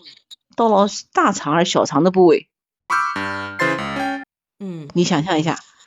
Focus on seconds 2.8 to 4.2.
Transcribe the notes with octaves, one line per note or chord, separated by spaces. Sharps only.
B5 C#6 D6 E6 F6 G6
G2
C#3 E3 C5 C6 A6 C7
C#2
C#4 G5